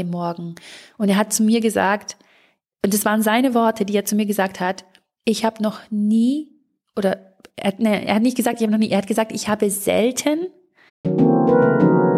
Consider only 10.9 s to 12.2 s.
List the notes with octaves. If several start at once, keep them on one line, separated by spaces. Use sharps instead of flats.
D#3 F#3 C#4
D3 E3 A#3 C4 C#4
A#4 B4
C#3 A3
D#3 F3 F#3 C#4 D#4